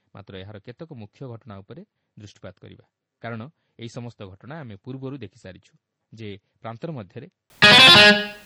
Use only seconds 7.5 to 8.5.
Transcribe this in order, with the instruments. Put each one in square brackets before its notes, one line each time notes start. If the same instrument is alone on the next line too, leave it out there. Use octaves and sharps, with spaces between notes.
[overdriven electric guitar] G#3
B3
C4
F4
G#3